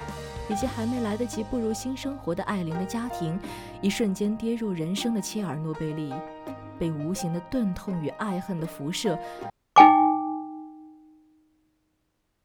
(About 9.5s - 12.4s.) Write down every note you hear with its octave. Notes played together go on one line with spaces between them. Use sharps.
D#4 G5 G#5 D6